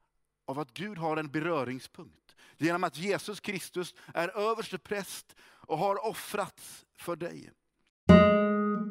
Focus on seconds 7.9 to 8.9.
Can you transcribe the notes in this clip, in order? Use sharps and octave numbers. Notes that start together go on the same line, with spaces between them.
G#3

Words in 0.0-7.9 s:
av att Gud har en beröringspunkt. Genom att Jesus Kristus är överste präst och har offrats för dig.